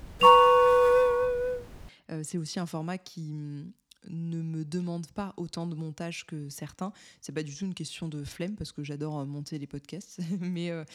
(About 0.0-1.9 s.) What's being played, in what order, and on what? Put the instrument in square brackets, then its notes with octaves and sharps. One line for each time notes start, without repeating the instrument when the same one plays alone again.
[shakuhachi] B4 [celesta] A#5 C#6 F7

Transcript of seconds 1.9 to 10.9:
Euh, c'est aussi un format qui mm, ne me demande pas autant de montage que certains. C'est pas du tout une question de flemme parce que j'adore monter les podcasts, mais,